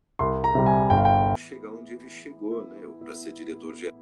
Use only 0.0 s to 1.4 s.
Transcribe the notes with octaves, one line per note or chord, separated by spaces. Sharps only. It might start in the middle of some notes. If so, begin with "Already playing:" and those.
C2 C6
A#5
C3 G3
G#5
G1 G5
F5
G5